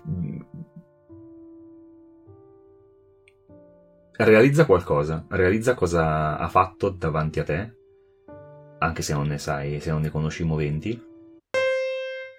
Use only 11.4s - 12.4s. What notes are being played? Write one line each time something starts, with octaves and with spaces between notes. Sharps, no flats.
C5